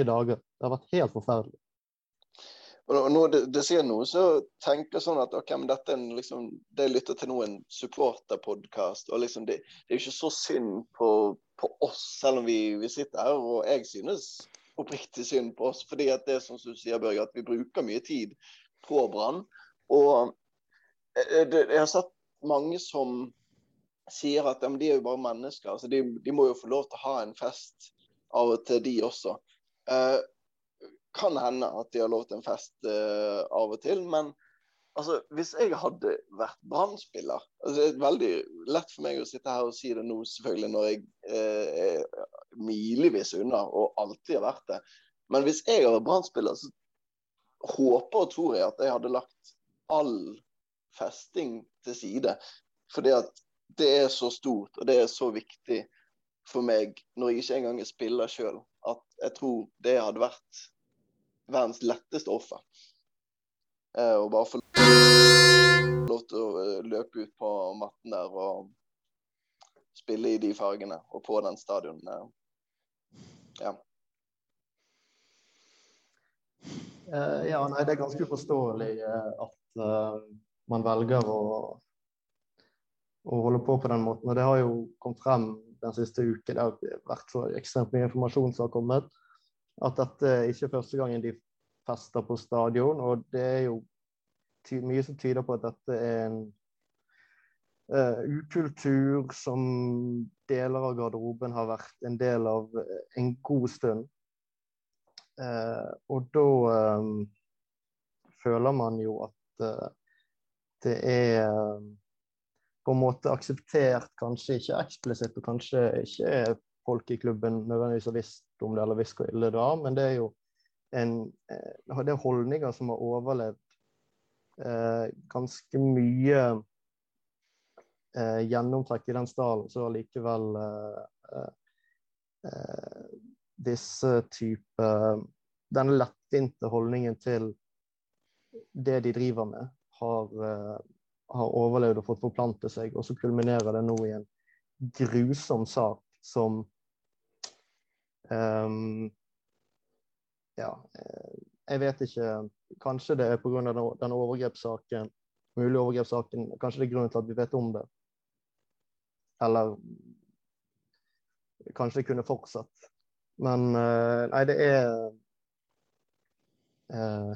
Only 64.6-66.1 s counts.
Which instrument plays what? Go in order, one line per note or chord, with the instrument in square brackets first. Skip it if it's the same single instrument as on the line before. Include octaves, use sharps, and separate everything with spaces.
[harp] D2 B3 F#4 [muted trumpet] F4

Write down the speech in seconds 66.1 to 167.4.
lov til å eh, løpe ut på matten der og spille i de fargene og på den stadion. Eh, ja. ja, nei, det er ganske uforståelig at man velger å, å, holde på på den måten. Og det har jo kommet frem den siste uken, har vært så ekstremt mye informasjon som har kommet, at dette ikke er første gangen de fester på stadion. Og det er jo mye som tyder på at dette er en uh, ukultur som deler av garderoben har vært en del av eh, en god stund. Uh, og da um, føler man jo at uh, det er på en måte akseptert, kanskje ikke eksplisitt, og kanskje ikke folk i klubben nødvendigvis har visst om det eller visst hvor ille det er, men det er jo en, det er holdninger som har overlevd eh, ganske mye eh, gjennomtrekk i den stallen, så allikevel eh, eh, disse type Denne lettvinte holdningen til det de driver med, har, eh, har overlevd og fått forplante seg, og så kulminerer det nå i en grusom sak som um, ja, jeg vet ikke Kanskje det er pga. den overgrepssaken, mulige overgrepssaken. Kanskje det er grunnen til at vi vet om det. Eller kanskje det kunne fortsatt. Men uh, nei, det er uh,